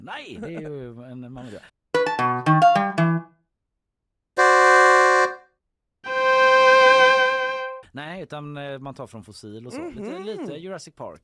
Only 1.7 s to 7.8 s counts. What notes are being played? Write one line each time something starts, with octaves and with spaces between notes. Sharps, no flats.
B4
A5
B2
D#3
F5
G3
E3
F#4 C5 D5
C5 G5